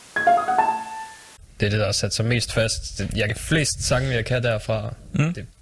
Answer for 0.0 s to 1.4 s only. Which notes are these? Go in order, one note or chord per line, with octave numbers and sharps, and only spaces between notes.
G#6
F5
D#6
F#5
A5